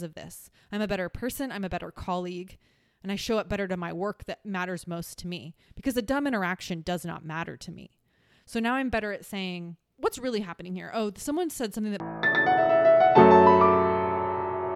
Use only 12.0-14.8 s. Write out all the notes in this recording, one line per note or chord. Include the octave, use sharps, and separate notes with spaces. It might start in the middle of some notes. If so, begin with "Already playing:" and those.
Already playing: A1 A2 E3
A6
A6
F#5
E5
E5
E5
F#5
F#2 F#3 A3 A5
A5
B5
D6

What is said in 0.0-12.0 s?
of this. I'm a better person, I'm a better colleague, and I show up better to my work that matters most to me because a dumb interaction does not matter to me. So now I'm better at saying, What's really happening here? Oh, someone said something that